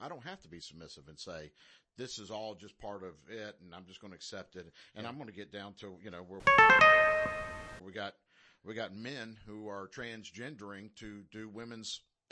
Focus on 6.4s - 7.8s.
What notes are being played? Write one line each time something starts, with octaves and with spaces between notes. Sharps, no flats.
C#5
A4
C5
D#5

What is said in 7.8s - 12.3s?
we got, we got men who are transgendering to do women's,